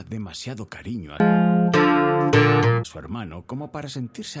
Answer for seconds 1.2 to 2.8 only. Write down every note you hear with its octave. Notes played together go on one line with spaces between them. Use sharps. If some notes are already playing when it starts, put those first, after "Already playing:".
Already playing: F3 G#3
D3 F3
A#2 D3
A#2